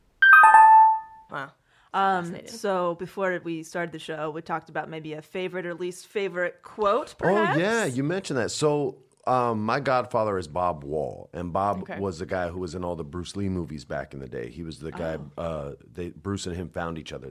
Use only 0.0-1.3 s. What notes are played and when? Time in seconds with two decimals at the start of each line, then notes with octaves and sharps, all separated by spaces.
0.22 G6
0.33 D#6
0.43 A5
0.54 A5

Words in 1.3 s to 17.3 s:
Wow. Um, so before we started the show, we talked about maybe a favorite or least favorite quote. Oh yeah, you mentioned that. So um, my godfather is Bob Wall, and Bob Okay. was the guy who was in all the Bruce Lee movies back in the day. He was the guy. Oh. Uh, they Bruce and him found each other.